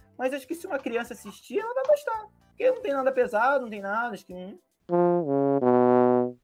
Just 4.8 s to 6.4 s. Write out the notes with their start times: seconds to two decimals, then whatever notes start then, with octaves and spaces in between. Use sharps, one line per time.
4.91 F3
5.26 C#3
5.62 B2